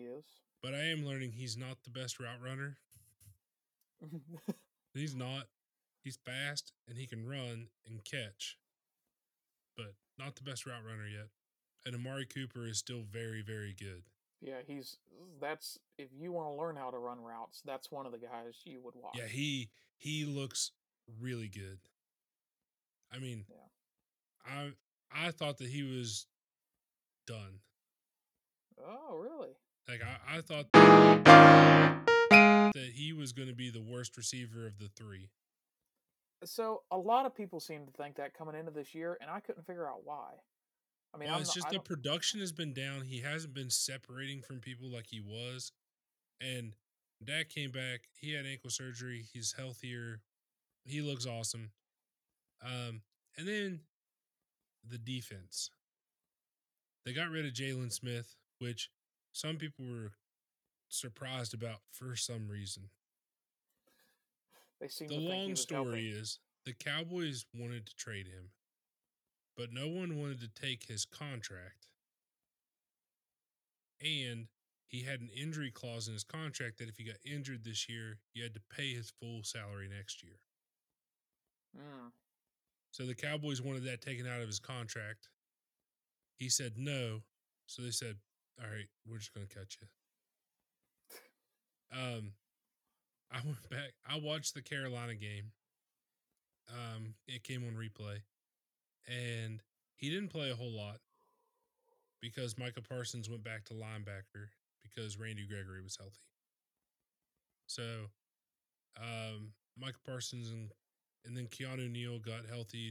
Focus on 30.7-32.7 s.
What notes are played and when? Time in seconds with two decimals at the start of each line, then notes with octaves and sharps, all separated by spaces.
30.74 A#2 E3 G#3 D#4 G#4
31.25 G#1 D#3 C#4 F4 F5 D6
32.07 A#4
32.31 G#3 F5 D7 D#7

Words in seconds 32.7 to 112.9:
that he was going to be the worst receiver of the three. So a lot of people seem to think that coming into this year, and I couldn't figure out why. I mean, well, I'm it's not, just the production has been down. He hasn't been separating from people like he was. And Dak came back. He had ankle surgery. He's healthier. He looks awesome. Um, and then the defense. They got rid of Jaylon Smith, which some people were surprised about for some reason. They seem The long story helping. is the Cowboys wanted to trade him, but no one wanted to take his contract. And he had an injury clause in his contract that if he got injured this year, you had to pay his full salary next year. Mm. So the Cowboys wanted that taken out of his contract. He said no. So they said, "All right, we're just going to cut you." Um, I went back. I watched the Carolina game. Um, it came on replay, and he didn't play a whole lot because Micah Parsons went back to linebacker because Randy Gregory was healthy. So, um, Micah Parsons and and then Keanu Neal got healthy